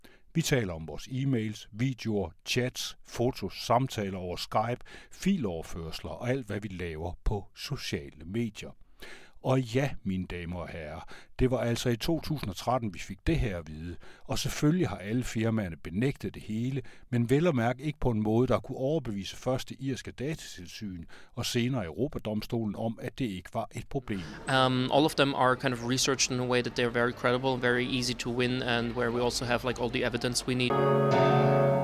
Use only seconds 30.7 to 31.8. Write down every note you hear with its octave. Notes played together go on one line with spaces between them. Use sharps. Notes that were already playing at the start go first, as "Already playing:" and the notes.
Already playing: E2 C#3 F#3 A3 G#4
E2 C#3 F#3 A3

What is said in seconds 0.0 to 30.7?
Vi taler om vores e-mails, videoer, chats, fotos, samtaler over Skype, filoverførsler og alt, hvad vi laver på sociale medier. Og ja, mine damer og herrer, det var altså i 2013, vi fik det her at vide. Og selvfølgelig har alle firmaerne benægtet det hele, men vel at mærke ikke på en måde, der kunne overbevise først det irske datatilsyn og senere Europadomstolen om, at det ikke var et problem. Um, all of them are kind of researched in a way that they're very credible, very easy to win, and where we also have like all the evidence we need